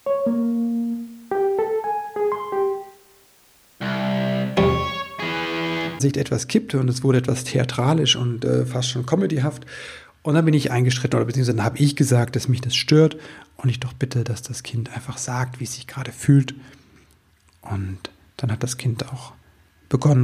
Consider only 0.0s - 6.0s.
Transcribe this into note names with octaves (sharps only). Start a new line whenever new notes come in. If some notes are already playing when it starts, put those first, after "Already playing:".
C#5
A#3
G4
A4
G#5
G#4
C6
G4
C2
F2 G3 C#5
E3 G#4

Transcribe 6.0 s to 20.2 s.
Sicht etwas kippte und es wurde etwas theatralisch und äh, fast schon comedyhaft. Und dann bin ich eingeschritten oder beziehungsweise habe ich gesagt, dass mich das stört und ich doch bitte, dass das Kind einfach sagt, wie es sich gerade fühlt. Und dann hat das Kind auch begonnen,